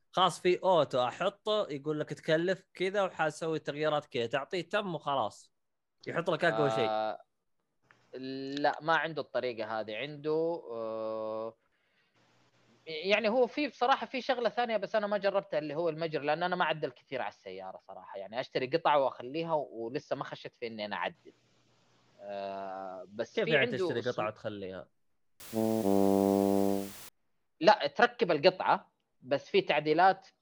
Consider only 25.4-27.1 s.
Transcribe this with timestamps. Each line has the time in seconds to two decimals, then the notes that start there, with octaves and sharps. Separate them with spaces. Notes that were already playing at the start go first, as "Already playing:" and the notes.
25.54 A2
25.83 G2